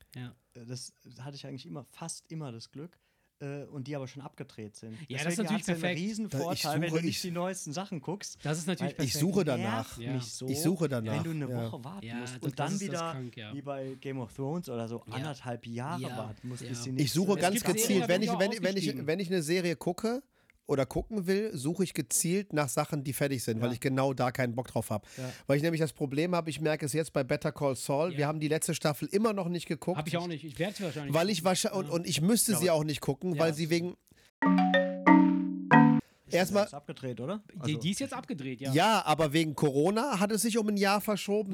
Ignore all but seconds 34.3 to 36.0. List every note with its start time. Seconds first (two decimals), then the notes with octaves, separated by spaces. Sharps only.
34.42 F#3 C#4
34.58 F#5
34.74 C#5
35.07 F#3 C#4 D#4
35.71 D#3 A#3 C#4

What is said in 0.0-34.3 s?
Ja. Das hatte ich eigentlich immer, fast immer das Glück. Äh, Und die aber schon abgedreht sind. Ja, das ist natürlich perfekt. einen riesen ich Vorteil, wenn du nicht ich- die neuesten Sachen guckst. Das ist natürlich Weil Ich perfekt. suche danach. Ja. so, Ich suche danach, Wenn du eine ja. Woche warten Ja, musst und dann wieder, krank, ja. wie bei Game of Thrones oder so, anderthalb Jahre Ja. warten musst, Ja. bis die Ich nächste- suche Es ganz gezielt, wenn ich, ich wenn, wenn, ich, wenn ich eine Serie gucke oder gucken will, suche ich gezielt nach Sachen, die fertig sind, weil ich genau da keinen Bock drauf habe. Ja. Weil ich nämlich das Problem habe, ich merke es jetzt bei Better Call Saul, Ja. wir haben die letzte Staffel immer noch nicht geguckt. Habe ich auch nicht. Ich werde es wahrscheinlich. Weil ich wahrscheinlich, und, und ich müsste sie auch nicht gucken, weil sie wegen,